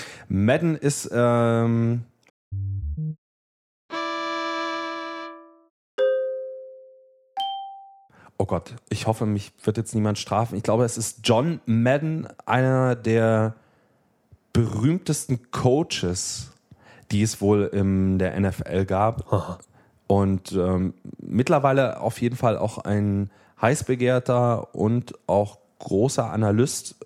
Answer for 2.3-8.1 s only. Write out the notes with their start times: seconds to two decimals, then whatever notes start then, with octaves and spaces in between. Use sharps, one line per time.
2.52 G2
2.82 D2
2.97 D#3
3.90 E4 D5
5.98 G#4 C5
7.37 G5 G7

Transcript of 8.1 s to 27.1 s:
oh Gott, ich hoffe, mich wird jetzt niemand strafen. Ich glaube, es ist John Madden, einer der berühmtesten Coaches, die es wohl in der NFL gab. Und ähm, mittlerweile auf jeden Fall auch ein heiß begehrter und auch großer Analyst